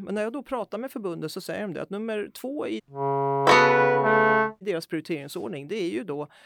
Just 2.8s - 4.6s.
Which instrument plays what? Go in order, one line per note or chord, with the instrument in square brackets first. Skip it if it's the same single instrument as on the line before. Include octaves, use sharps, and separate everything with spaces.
[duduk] C#3
[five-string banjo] B3 F#4 A4 [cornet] B4
[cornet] A3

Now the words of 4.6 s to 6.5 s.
deras prioriteringsordning det är ju då